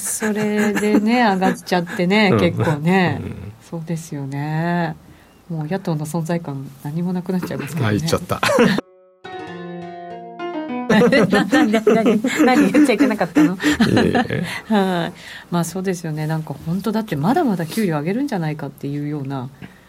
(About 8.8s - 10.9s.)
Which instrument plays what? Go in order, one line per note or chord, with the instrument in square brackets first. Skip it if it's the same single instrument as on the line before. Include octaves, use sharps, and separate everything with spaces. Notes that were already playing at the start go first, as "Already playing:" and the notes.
Already playing: [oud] F#3
[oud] F#3 [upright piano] F#4
[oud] F3
D#3
F3
F3
A#3
[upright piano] F4
D#4
B3